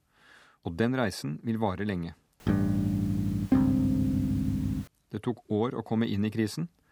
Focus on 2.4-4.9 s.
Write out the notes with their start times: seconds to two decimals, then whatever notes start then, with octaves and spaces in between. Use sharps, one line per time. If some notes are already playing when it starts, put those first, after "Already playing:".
2.47 A1 G2
3.52 G#1 C#2 G2 C4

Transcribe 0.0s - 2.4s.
Og den reisen vil vare lenge.